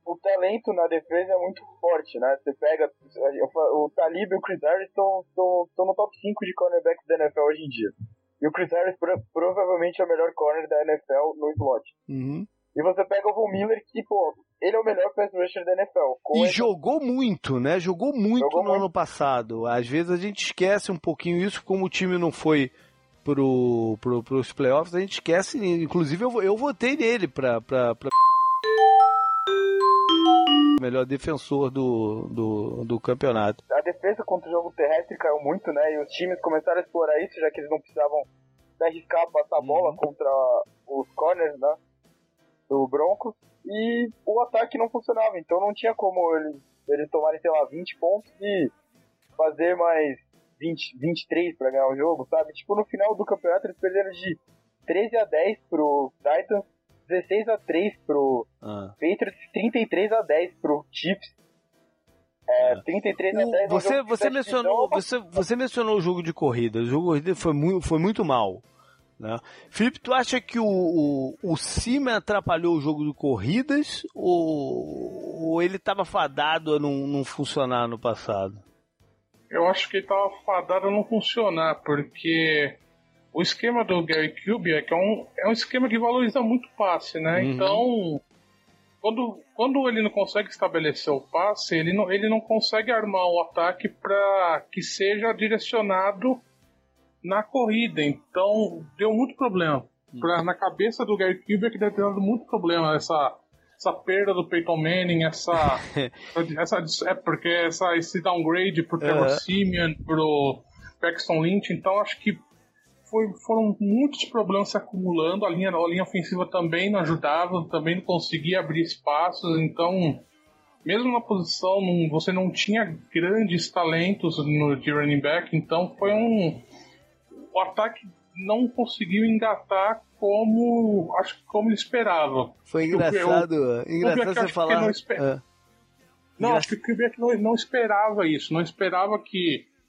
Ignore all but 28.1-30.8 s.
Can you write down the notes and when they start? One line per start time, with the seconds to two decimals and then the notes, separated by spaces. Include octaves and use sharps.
28.11 C6
28.64 A4
28.78 G5
29.00 E6
29.47 G4
29.80 C6
30.09 E4
30.26 F#5
30.47 D4